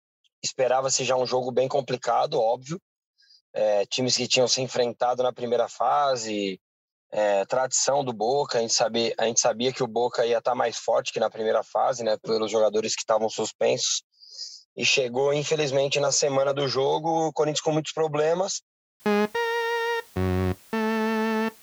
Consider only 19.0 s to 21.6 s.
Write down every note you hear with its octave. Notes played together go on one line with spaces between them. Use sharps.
G#3
A#4
F#2
A3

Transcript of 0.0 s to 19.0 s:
esperava-se já um jogo bem complicado, óbvio. É, times que tinham se enfrentado na primeira fase, é, tradição do Boca, a gente, sabia, a gente sabia que o Boca ia estar tá mais forte que na primeira fase, né, pelos jogadores que estavam suspensos. E chegou, infelizmente, na semana do jogo, o Corinthians com muitos problemas.